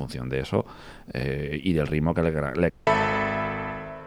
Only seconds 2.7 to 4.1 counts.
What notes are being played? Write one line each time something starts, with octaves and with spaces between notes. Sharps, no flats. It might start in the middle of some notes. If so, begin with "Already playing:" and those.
G#1 A4 E5 B5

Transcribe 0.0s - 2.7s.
función de eso eh, y del ritmo que le,